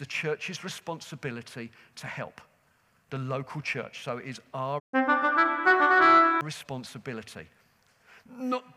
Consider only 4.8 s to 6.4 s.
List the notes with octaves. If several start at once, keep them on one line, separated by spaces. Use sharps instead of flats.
C4
D4
D4
E4
F#4
D4
F#4
E4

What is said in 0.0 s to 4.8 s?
the church's responsibility to help the local church. So it is our